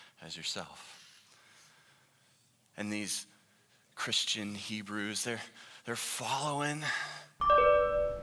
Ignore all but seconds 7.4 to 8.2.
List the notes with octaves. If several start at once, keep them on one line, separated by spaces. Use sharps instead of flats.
D6
D5
B4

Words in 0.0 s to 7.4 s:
as yourself. And these Christian Hebrews, they're, they're following,